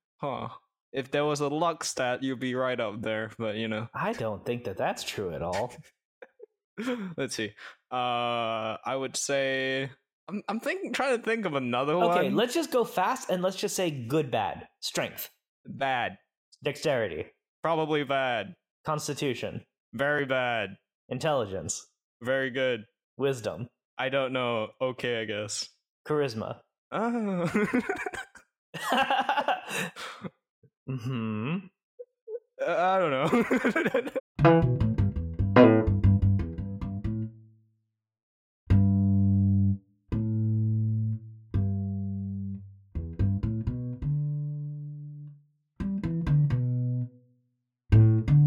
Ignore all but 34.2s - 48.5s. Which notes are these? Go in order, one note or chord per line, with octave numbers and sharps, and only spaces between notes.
D3
E3
B2
A2
G2
E2
G2
B2
A2
G2
G2
G2
E2
G2
G2
A2
G2
A2
G2
E2
G2
A2
B2
D3
G3
E3
D3
B2
A2
D3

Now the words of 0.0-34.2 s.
Huh. If there was a luck stat, you'd be right up there, but you know. I don't think that that's true at all. Let's see. Uh, I would say I'm I'm thinking, trying to think of another Okay, one. Okay, let's just go fast and let's just say good, bad, strength, Bad, dexterity, probably bad, constitution, very bad, intelligence, very good. wisdom, I don't know. Okay, I guess. charisma. Oh. hmm I don't know.